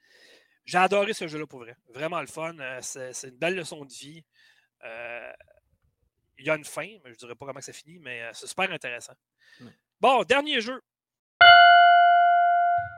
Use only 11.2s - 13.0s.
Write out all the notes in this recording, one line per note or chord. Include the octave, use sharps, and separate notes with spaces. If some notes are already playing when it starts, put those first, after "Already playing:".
F5 F#6